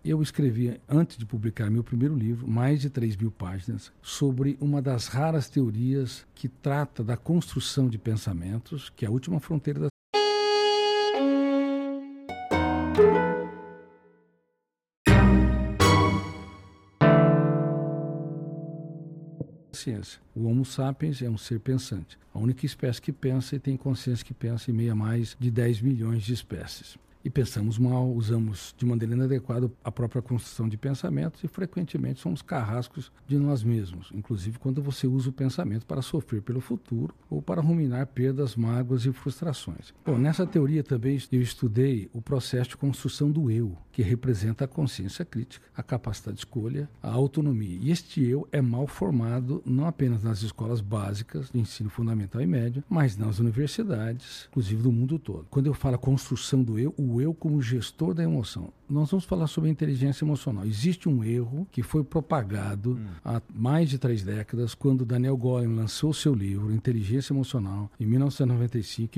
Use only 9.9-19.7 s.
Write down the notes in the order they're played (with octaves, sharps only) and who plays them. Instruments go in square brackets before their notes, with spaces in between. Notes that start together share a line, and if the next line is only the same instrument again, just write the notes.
[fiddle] G#4
C#4
[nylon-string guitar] F#5
[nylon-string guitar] E2 D#4 F#5 [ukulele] C5
[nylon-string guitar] F3 A3 [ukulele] G#4 A4
[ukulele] D#4 B4
[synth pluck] B1 G#2 G3 D#4 A#6 D#7
E2 G2 D#3 B5 C#6 C#7
[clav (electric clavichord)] D3 E3 A3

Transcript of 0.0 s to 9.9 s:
Eu escrevi, antes de publicar meu primeiro livro, mais de 3 mil páginas, sobre uma das raras teorias que trata da construção de pensamentos, que é a última fronteira da